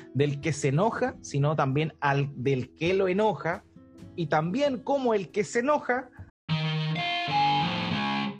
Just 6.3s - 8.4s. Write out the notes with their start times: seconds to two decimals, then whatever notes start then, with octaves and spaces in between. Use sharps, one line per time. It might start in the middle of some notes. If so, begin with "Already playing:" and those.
6.50 D#3
6.96 E4 F5
7.28 D3 G#5
7.60 F2 A2
7.91 C#3 G#3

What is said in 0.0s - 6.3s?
del que se enoja, sino también al del que lo enoja, y también cómo el que se enoja